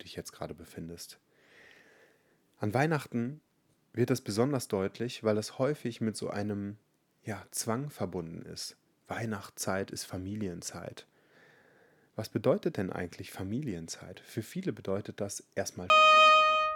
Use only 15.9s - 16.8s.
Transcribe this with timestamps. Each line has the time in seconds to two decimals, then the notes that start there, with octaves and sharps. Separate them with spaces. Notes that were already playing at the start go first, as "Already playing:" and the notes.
Already playing: D#5